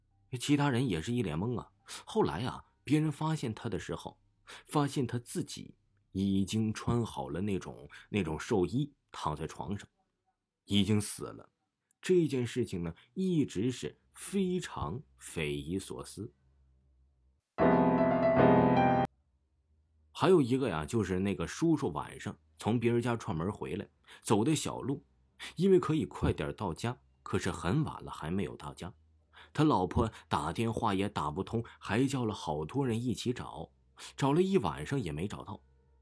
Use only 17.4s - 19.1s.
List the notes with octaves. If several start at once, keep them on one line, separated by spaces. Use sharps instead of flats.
C2 C3 F3 G#3 B3 E5
E5
F5
E5
C2 C3 F3 G#3 B3
G5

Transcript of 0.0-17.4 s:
其他人也是一脸懵啊。后来啊，别人发现他的时候，发现他自己已经穿好了那种那种寿衣，躺在床上，已经死了。这件事情呢，一直是非常匪夷所思。